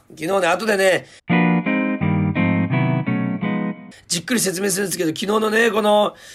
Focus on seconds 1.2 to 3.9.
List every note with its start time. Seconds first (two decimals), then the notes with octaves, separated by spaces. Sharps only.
1.30 F3 A#3 D4 F#4 B4
1.66 G#3 C4 D#4
2.01 G2 D#3 G3 A#3
2.35 G#2 F3 A3 C4 D#4
2.70 C3 D#3 F#3 B3 E4
3.07 B2 F#3 A3 C#4
3.41 F3 G#3 B3 D#4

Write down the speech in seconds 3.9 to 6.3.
じっくり説明するんですけど、昨日のね、この、